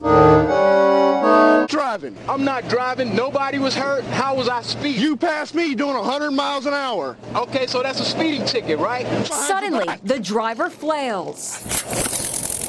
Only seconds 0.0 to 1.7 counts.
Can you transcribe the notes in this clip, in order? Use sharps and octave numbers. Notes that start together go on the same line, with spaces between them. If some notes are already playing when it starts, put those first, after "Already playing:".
D#2 A2 A#3 D4 D#4
G3 C#4 F#5
A3 B3 D#4 C#5